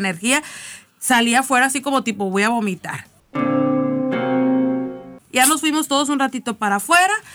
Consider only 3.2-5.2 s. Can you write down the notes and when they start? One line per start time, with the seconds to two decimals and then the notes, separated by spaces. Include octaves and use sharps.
3.35 A#2 D3 C4
4.12 C3 F#3 A#3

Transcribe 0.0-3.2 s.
energía. Salí afuera así como tipo, voy a vomitar.